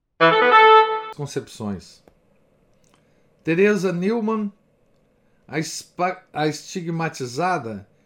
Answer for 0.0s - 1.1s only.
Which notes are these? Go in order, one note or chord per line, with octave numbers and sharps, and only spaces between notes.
E3
A4
B3
A4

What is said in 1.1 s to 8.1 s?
concepções. Teresa Newman, a, a estigmatizada